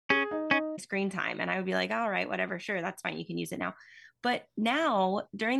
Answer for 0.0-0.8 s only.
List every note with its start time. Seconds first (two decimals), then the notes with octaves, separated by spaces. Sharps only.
0.10 C#4 G#4
0.31 D#4
0.51 C#4 D#4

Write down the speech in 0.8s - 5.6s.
screen time? And I would be like, all right, whatever, sure, that's fine. You can use it now. But now during